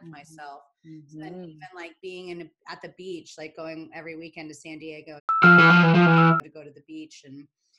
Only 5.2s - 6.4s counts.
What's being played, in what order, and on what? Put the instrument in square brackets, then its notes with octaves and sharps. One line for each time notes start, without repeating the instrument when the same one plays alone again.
[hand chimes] E6
[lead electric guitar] F3 [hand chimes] F6
[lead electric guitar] E3
F3
E3
F3
[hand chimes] F6
[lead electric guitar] E3
[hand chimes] E6